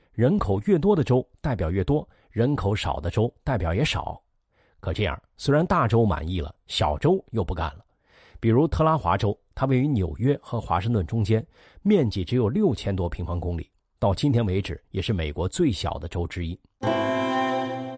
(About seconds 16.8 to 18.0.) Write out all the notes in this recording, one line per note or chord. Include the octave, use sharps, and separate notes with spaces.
B2 C4 E4